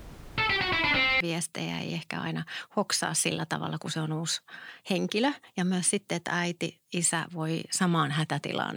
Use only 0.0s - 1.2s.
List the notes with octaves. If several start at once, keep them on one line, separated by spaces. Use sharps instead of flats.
A4
G4
F#4
E4
D4
C4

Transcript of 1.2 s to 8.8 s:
viestejä ei ehkä aina hoksaa sillä tavalla, kun se on uusi henkilö, ja myös sitten, että äiti isä voi samaan hätätilaan